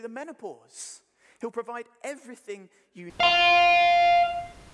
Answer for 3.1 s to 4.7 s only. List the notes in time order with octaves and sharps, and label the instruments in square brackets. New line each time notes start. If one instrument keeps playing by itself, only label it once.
[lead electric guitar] F5 C6